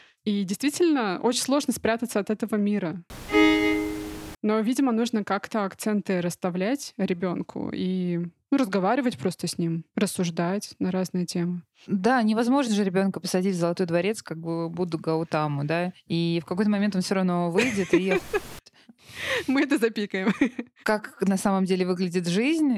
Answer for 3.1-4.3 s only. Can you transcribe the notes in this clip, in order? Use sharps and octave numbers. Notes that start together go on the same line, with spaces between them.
D#4 G#4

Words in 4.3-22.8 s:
Но, видимо, нужно как-то акценты расставлять ребенку и ну, разговаривать просто с ним, рассуждать на разные темы. Да, невозможно же ребенка посадить в золотой дворец, как бы Будду Гаутаму, да, и в какой-то момент он все равно выйдет и Мы это запикаем. как на самом деле выглядит жизнь.